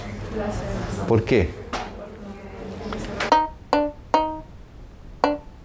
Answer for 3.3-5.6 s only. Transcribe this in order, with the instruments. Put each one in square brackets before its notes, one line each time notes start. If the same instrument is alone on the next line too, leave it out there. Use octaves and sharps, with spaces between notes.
[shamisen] D#4
D4
D#4
D4